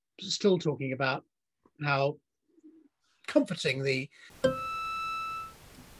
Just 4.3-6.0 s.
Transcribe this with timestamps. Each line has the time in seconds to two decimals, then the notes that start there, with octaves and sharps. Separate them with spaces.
4.44 C5 E6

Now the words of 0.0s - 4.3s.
still talking about how comforting the